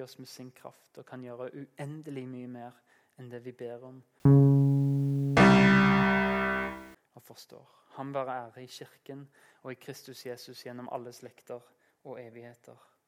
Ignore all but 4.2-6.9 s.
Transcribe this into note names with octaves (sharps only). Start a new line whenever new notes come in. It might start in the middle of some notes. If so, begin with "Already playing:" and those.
C#3
C2 G3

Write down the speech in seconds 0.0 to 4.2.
i oss med sin kraft og kan gjøre uendelig mye mer enn det vi ber om